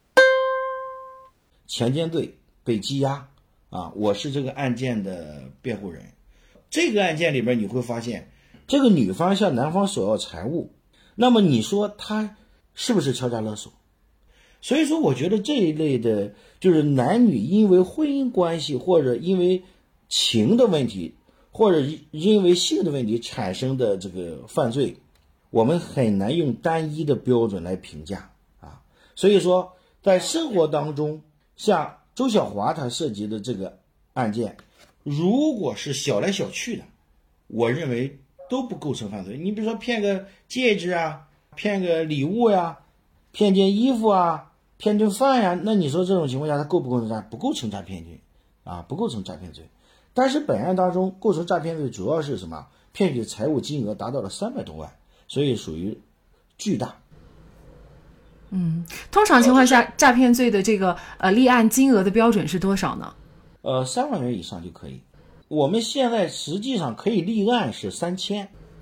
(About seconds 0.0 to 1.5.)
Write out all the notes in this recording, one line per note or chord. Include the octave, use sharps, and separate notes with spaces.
C5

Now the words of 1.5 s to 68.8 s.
强奸罪被羁押，啊，我是这个案件的辩护人。这个案件里边你会发现，这个女方向男方索要财物，那么你说他是不是敲诈勒索？所以说，我觉得这一类的，就是男女因为婚姻关系或者因为情的问题，或者因为性的问题产生的这个犯罪，我们很难用单一的标准来评价啊。所以说，在生活当中，像周小华他涉及的这个案件，如果是小来小去的，我认为都不构成犯罪。你比如说骗个戒指啊，骗个礼物呀，骗件衣服啊，骗顿饭呀，那你说这种情况下他构不构成诈？不构成诈骗罪啊，不构成诈骗罪。但是本案当中构成诈骗罪，主要是什么？骗取财物金额达到了三百多万，所以属于巨大。嗯，通常情况下，诈骗罪的这个呃立案金额的标准是多少呢？呃，三万元以上就可以。我们现在实际上可以立案是三千，